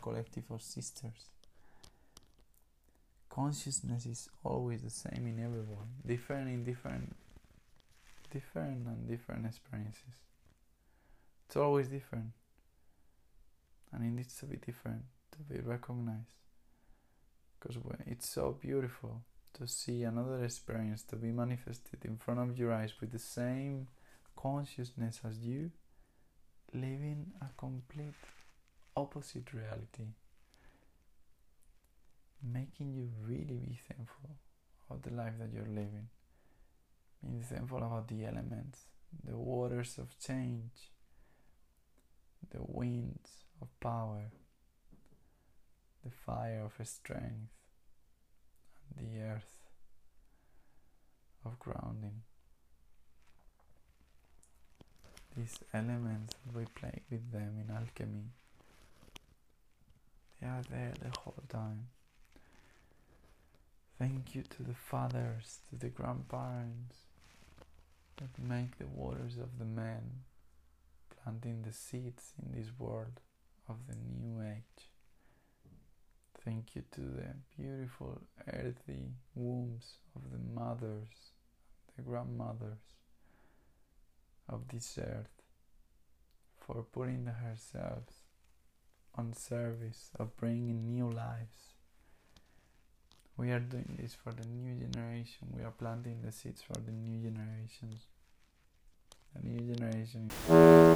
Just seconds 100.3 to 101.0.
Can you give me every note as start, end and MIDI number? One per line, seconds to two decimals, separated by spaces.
100.47 100.93 40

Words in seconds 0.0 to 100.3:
collective of sisters consciousness is always the same in everyone, different in different, different and different experiences. It's always different, and it needs to be different to be recognized. Because it's so beautiful to see another experience to be manifested in front of your eyes with the same consciousness as you, living a complete opposite reality making you really be thankful about the life that you're living. Being thankful about the elements, the waters of change, the winds of power, the fire of strength, and the earth of grounding. These elements, we play with them in alchemy, they are there the whole time. Thank you to the fathers, to the grandparents that make the waters of the men, planting the seeds in this world of the new age. Thank you to the beautiful earthy wombs of the mothers, the grandmothers of this earth for putting herself on service of bringing new lives we are doing this for the new generation. We are planting the seeds for the new generations. The new generation